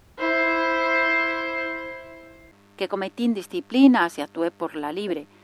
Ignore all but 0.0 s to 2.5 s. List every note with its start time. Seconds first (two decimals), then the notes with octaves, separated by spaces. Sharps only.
0.18 E4 C5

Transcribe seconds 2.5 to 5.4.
que cometí indisciplinas y actué por la libre,